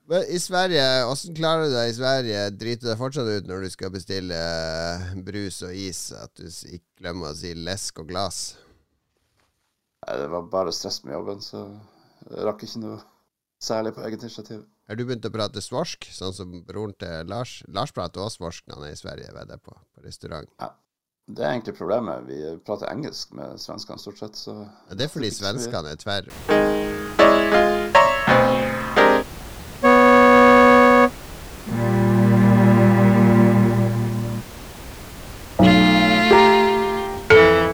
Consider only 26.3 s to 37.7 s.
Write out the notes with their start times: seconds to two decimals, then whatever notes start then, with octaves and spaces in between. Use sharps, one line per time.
26.49 D#3 G#3
27.19 G#3 E4 C#5 D5
27.52 G#3 F4
27.95 C#5 D5 E5 A#5 C6
28.27 D2 B2 C4
28.96 G#3 C4 D4 G4 G#4 A#4
29.84 B3 C#5
31.69 A#2 G3
35.59 B1 A3 F4
36.31 G4 A#5
37.30 F2 E3 A4 C#7